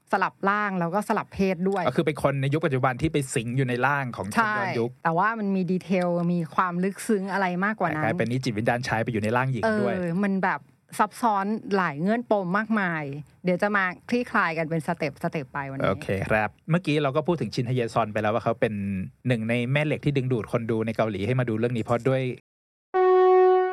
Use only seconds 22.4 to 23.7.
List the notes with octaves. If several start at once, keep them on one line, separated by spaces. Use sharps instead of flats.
F#4